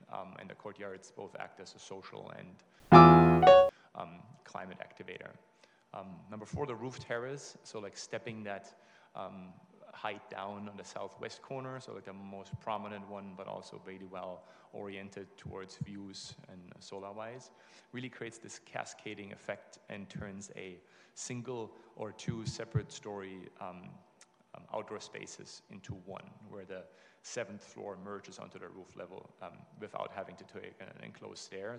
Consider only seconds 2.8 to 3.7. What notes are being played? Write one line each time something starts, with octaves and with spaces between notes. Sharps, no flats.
E2 F4 G#5 D6 E6
C#5 F#5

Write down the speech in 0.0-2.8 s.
Um, and the courtyards both act as a social and